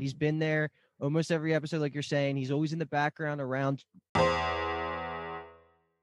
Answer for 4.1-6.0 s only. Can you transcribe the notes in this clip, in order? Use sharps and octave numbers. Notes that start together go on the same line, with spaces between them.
E2 C5